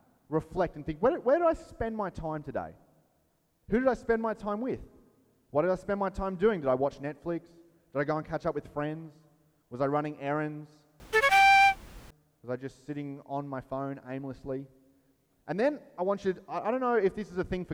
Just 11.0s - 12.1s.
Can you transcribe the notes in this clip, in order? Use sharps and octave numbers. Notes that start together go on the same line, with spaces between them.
A4
C#5
G5